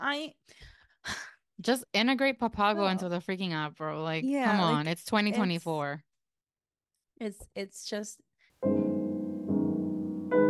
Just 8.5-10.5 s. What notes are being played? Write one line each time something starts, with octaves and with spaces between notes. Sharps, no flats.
G1 F#2 D#3 G#3 C5
G1 F#2 D#3 G#3
D#3 G#3 B4